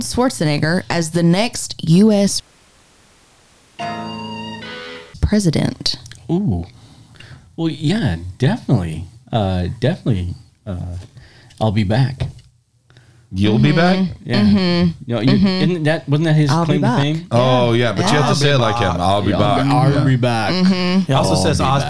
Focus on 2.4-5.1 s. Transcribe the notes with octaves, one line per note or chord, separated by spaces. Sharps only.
E2 A2 G#3 F5 A#5
G#4 B4